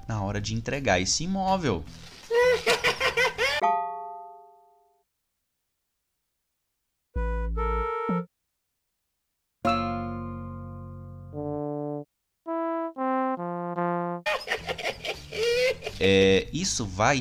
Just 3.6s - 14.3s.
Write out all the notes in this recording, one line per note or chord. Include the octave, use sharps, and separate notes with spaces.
G4 G#4 F5 A5 C#6 D#6
A1 B4
A4 A#4
F3
F#1 F3 A#3 F4 C#5 E6
D3
E4
C4
F3
F3